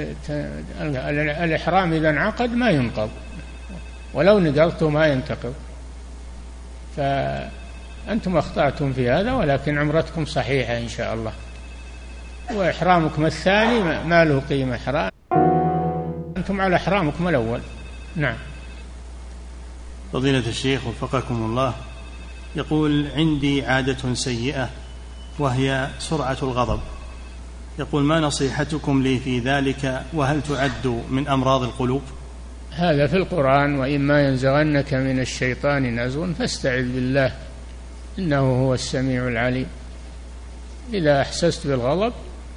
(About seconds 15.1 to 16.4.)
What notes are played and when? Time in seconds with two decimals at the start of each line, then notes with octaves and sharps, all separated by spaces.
15.31 E2 D#3 F3 B3 F4 F#4